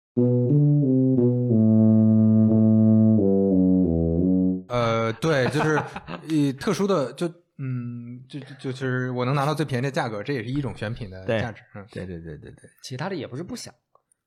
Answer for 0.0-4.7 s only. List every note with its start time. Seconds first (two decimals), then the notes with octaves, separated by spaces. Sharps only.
0.17 B2
0.49 D3
0.83 C3
1.17 B2
1.50 A2
2.51 A2
3.18 G2
3.51 F#2
3.85 E2
4.18 F#2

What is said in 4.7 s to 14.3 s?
呃，对，就是以特殊的，就嗯，就就就是我能拿到最便宜的价格，这也是一种选品的价值。嗯，对对对对对。其他的也不是不想，